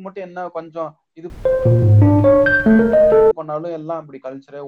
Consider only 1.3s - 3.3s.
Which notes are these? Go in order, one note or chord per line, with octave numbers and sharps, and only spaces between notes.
C5
A#2
G#2
D4
C#5
G6
A3
A#4
D#5
A4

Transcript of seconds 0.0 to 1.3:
மட்டும் என்ன கொஞ்சம் இது